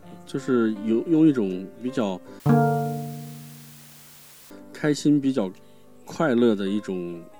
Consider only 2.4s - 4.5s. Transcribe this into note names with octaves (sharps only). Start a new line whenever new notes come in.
D3 A#3